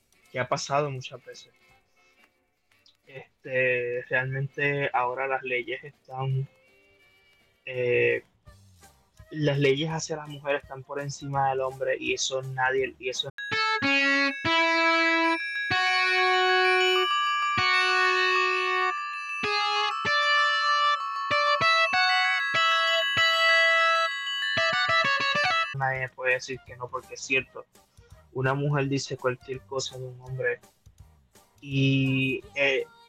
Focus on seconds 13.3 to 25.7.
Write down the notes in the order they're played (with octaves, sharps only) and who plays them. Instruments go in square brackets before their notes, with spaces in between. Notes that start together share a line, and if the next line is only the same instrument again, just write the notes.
[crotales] G#6
[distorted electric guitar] A4 [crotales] G#6
[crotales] G#6
[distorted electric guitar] C#4 [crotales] G#6
[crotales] E7
C#7
G#6
[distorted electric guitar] E4 [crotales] G#6
[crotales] G#6
G#6
G#6
G#6
D7
G#6
G#6
[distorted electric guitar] F#4 [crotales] G#6
[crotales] D7
D7
G#6
F#7
G#6
D7
F#7
D6
D6
D6
D6
[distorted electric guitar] F#4 [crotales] D6
[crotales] E7
D6
A6
E7
D6
E7
D6
D6
A6
E7
E7
[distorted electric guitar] G#4 [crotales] E7
[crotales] E6
C#6
E6
[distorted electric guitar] D5 [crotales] E6
[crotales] A6
E6
E6
A6
E6
C#6
C#6
[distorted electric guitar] D5 [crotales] E6
[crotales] C#6
[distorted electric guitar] E5 [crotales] E7
[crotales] E7
[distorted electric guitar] F#5 [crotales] G#6
[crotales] B6
G#6
G#6
[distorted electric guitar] E5 [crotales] F#7
[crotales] G#6
F#7
G#6
[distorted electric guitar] E5 [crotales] F#7
[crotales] B6
G#6
B6
G#6
B6
F#7
F#7
A6
[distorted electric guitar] E5 [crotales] D6
[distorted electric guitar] F#5 [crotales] D6
[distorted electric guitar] E5 [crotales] E7
[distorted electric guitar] C#5 [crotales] A6
[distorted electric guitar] C#5 [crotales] E7
[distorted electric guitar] D5 [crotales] E7
[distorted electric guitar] F#5
[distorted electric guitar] E5 [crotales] D6